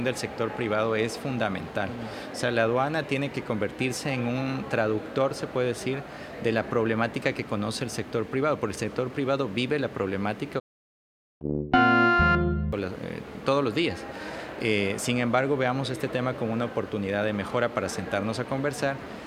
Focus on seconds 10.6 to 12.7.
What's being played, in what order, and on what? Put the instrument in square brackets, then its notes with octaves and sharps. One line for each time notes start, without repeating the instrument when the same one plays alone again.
[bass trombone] D2
[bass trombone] A#2 [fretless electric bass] C4 [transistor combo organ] F4 [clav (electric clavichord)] F#5
[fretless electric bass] D#2 G#3 [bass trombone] F3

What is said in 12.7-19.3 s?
eh, todos los días. Eh, sin embargo, veamos este tema como una oportunidad de mejora para sentarnos a conversar